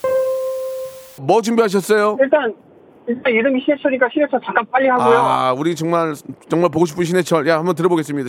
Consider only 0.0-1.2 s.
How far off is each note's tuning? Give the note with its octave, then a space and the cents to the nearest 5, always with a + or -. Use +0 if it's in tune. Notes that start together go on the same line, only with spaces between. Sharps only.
C5 +0